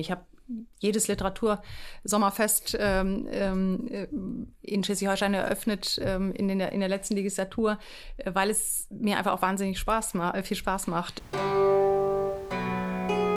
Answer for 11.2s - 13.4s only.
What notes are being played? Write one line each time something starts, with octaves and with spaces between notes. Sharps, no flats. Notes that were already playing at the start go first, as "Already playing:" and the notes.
D3 G3 G4
B2 F#3 A3
G#4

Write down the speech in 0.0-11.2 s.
Ich habe jedes Literatursommerfest ähm, ähm, in Schleswig-Holstein eröffnet ähm, in, der, in der letzten Legislatur, äh, weil es mir einfach auch wahnsinnig Spaß macht, viel Spaß macht.